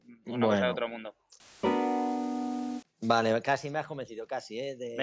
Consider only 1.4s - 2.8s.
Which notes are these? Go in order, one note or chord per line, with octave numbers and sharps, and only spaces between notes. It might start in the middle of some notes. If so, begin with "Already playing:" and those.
B3 D4 F#4 A#4 B4 D5